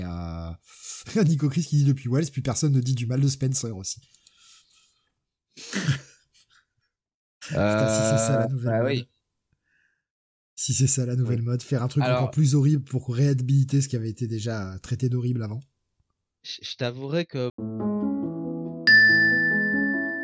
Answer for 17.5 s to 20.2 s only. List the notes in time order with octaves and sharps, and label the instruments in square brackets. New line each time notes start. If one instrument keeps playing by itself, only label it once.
[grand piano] A2
G#3
C#4
E3
B3
E4
[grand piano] A2 [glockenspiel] A6
[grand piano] E3
B3
G#3
C#4
E4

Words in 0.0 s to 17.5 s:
euh... Nico Chris qui dit depuis Wells, puis personne ne dit du mal de Spencer aussi. Putain, si c'est ça la nouvelle bah, mode. Oui. Si c'est ça la nouvelle mode, faire un truc encore plus horrible pour réhabiliter ce qui avait été déjà traité d'horrible avant. Je t'avouerai que